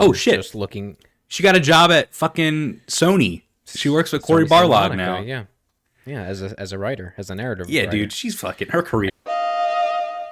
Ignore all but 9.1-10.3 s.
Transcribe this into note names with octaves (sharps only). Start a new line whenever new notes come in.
D#5 F5